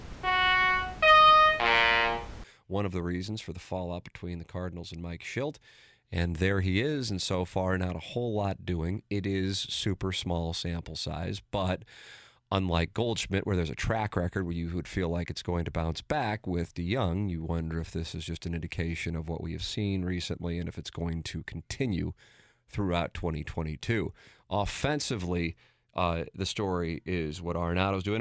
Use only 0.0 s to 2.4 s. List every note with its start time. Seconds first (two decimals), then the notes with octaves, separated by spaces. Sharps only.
0.24 F#4
1.03 D#5
1.60 A#2